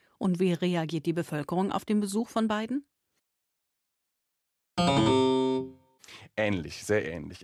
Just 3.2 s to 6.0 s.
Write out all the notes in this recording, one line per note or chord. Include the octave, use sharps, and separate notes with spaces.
F3
C#3
A2
C3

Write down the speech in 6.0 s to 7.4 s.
Ähnlich, sehr ähnlich.